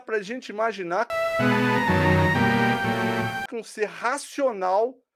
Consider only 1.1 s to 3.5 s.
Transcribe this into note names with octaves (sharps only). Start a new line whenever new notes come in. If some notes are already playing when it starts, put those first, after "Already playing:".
Already playing: E5
B2 G#3 B3 F#5
A5
A5
A#5
F#2 D#3 F#3 A5
A#5
A#5
B2 G3 A#3 G5
A#2 F#3 A3